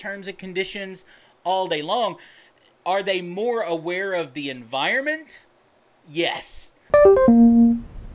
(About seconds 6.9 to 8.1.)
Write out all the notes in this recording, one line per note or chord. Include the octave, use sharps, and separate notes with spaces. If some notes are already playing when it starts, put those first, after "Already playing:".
D5
G4
C5
A#3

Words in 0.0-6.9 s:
terms and conditions all day long. Are they more aware of the environment? Yes.